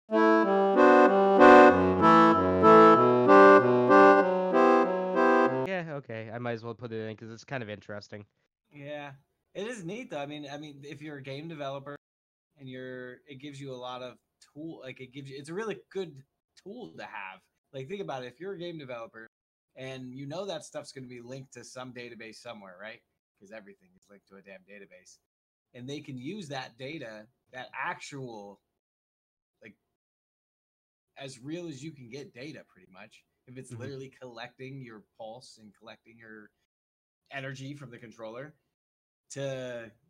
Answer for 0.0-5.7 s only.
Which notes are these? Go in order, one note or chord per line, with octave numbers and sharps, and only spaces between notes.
A3 E4
G3
B3 D4 F#4 C5
G3
B3 D4 F#4 C5
F#2
E3 A3 E4 A4
F#2
E3 A3 E4 A4
B2
G3 D4 G4 C5
B2
G3 D4 G4 C5
F#3
B3 E4 G4 C5
F#3
B3 E4 G4 C5
C3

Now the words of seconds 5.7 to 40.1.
yeah, okay, I might as well put it in because it's kind of interesting. Yeah, it is neat though. I mean, I mean, if you're a game developer and you're, it gives you a lot of tool. Like it gives you, it's a really good tool to have. Like think about it. If you're a game developer and you know that stuff's going to be linked to some database somewhere, right? Because everything is linked to a damn database, and they can use that data, that actual, as real as you can get data, pretty much. If it's Mhm. literally collecting your pulse and collecting your energy from the controller to